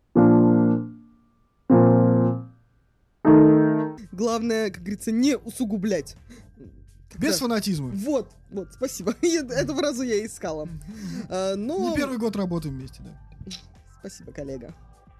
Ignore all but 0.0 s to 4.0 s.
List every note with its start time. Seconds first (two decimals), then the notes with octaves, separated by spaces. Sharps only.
0.15 A#2 F3 A#3 D4
1.70 A#2 F3 C4
3.25 D#3 A3 D#4 A4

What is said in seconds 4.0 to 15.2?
Главное, как говорится, не усугублять. Без Да. фанатизма. Вот, вот, спасибо. Эту фразу я искала. А, Но... Не первый год работаем вместе, да. Спасибо, коллега.